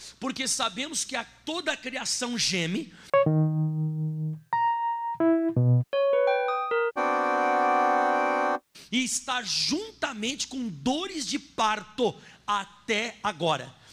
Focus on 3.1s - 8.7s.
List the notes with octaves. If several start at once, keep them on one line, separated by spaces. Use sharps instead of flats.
C#5
D#3
A#5
E4
B2
C#5
B4
G5
D#6
A#4
B3 C4 D4 F#4 D5 G5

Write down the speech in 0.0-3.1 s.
Porque sabemos que a toda a criação geme